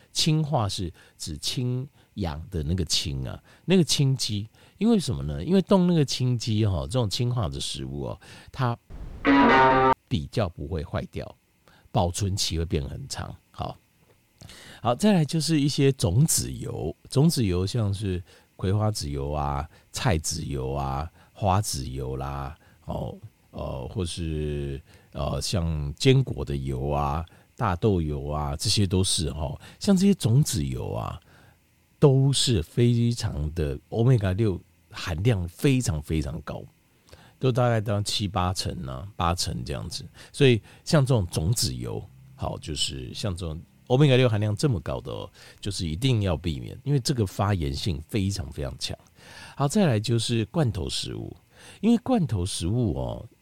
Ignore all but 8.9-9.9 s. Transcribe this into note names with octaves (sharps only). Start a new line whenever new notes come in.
C#3
A#2
C3
C3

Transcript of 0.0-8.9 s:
氢化是指氢氧的那个氢啊，那个氢机。因为什么呢？因为动那个氢机哈，这种氢化的食物哦，它